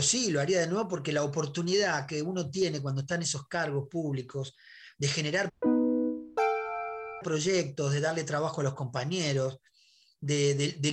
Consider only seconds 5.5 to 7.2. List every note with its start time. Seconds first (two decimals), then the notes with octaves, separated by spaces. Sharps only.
5.62 B3 D#4 B4
6.37 A4 F5 G5 E6 D7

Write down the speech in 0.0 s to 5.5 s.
sí, lo haría de nuevo porque la oportunidad que uno tiene cuando está en esos cargos públicos de generar